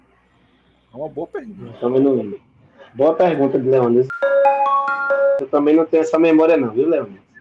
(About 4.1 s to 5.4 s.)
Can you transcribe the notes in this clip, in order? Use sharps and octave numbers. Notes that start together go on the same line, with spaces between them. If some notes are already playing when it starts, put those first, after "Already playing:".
Already playing: F6
C#5
G#5
C#6
F6
C#5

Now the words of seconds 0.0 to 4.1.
É uma boa pergunta. Também não... Boa pergunta de Leonis.